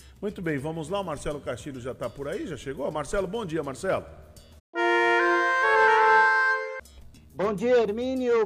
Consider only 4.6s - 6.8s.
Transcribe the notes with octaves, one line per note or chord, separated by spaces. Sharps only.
F4 A#4
C5
A4 C#5
C5
A#4
C5